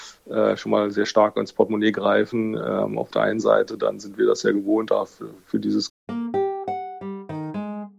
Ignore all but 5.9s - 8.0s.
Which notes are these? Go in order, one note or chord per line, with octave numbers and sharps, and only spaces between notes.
A#3
G4
F#5
G3
D#3
G#3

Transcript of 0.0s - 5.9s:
äh, schon mal sehr stark ins Portemonnaie greifen. Ähm, auf der einen Seite, dann sind wir das ja gewohnt, da für, für, dieses